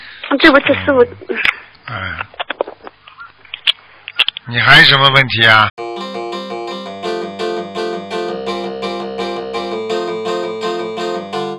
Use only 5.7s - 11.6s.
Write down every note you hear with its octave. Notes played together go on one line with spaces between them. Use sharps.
A#2
G3 C4
A#2
G3 C4
A#2
G3 C4
G2
F3 A3 D4 G4
G2
F3 A3 D4 G4
G2
F3 A3 D4 G4
G2
F3 A3 D4 G4
C2
A#2 G3 C4 G4
C2
A#2 G3 C4 G4
C2
A#2 G3 C4 G4
C2
A#2 G3 C4 G4
A2
F3 A3 C4 D#4
A2
F3 A3 C4 D#4
A2
F3 A3 C4 D#4
A2
F3 A3 C4 D#4
G2
D3 G3 D4 F4